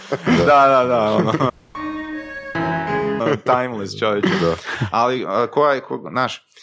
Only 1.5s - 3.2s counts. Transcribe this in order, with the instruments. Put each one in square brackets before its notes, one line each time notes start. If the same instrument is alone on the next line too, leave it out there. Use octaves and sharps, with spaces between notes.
[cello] D#4 [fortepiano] C#6
[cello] C#5
[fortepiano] F#2 [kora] E3
[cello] C#3 [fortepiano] G#3 G#4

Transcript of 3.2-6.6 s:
timeless čovječe. Ali, a, koja je, ko, znaš,